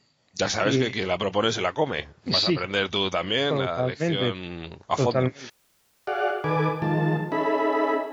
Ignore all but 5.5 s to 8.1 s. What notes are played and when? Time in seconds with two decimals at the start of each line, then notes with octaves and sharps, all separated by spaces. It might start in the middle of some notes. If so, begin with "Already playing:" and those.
6.07 F#4 G#4 D5 F5 F#5
6.44 D#3 A4 B4 G#5 D6
6.82 D#3 F3 G#3 A5
7.32 C#4 D#4 G#4 A4 E5 B5